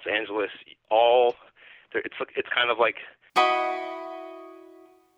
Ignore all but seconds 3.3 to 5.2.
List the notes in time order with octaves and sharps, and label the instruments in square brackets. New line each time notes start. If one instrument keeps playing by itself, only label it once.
[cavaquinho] E4 F#4 D#5 B5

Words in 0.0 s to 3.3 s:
Angeles, all it's it's kind of like